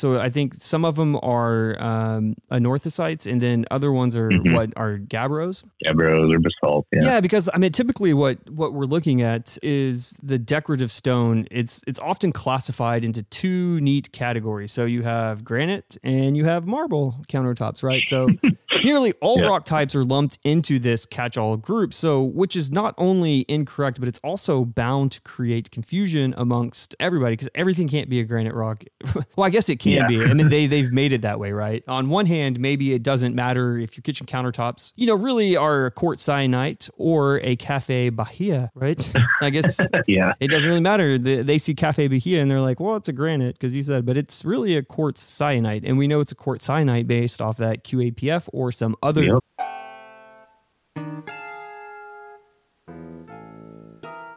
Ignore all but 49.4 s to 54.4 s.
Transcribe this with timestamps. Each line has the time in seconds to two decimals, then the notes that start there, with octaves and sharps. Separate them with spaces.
49.59 C3 A3 F#5 G5
50.96 D#3 D4
51.27 G#4 F5 A5
52.88 E2 F3 B3
53.28 A1 A4 F5 G#5
54.03 E3 A#4 E5 D#6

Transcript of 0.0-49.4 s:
So I think some of them are um, anorthosites, and then other ones are Mhm. what are gabbros. Gabbros or basalt. Yeah. Yeah. because I mean, typically what what we're looking at is the decorative stone. It's it's often classified into two neat categories. So you have granite and you have marble countertops, right? So nearly all Yeah. rock types are lumped into this catch-all group. So which is not only incorrect, but it's also bound to create confusion amongst everybody because everything can't be a granite rock. well, I guess it can Yeah. be. I mean, they they've made it that way, right? On one hand, maybe it doesn't matter if your kitchen countertops, you know, really are a quartz syenite or a cafe bahia, right? I guess Yeah. it doesn't really matter. They, they see cafe bahia and they're like, well, it's a granite because you said, but it's really a quartz syenite, and we know it's a quartz syenite based off that QAPF or some other Yep.